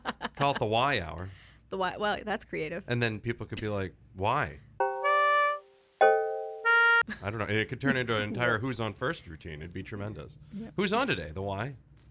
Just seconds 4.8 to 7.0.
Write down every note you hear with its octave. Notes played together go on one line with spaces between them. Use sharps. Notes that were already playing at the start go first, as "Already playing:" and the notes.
Already playing: G4 C5 G5 A#5
D5
A4 C5 D#5 G5
A#4